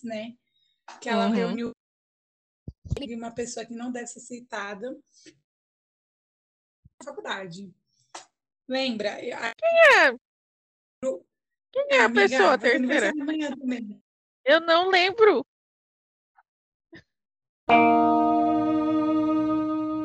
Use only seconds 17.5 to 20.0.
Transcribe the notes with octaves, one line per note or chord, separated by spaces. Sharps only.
A#3 D#4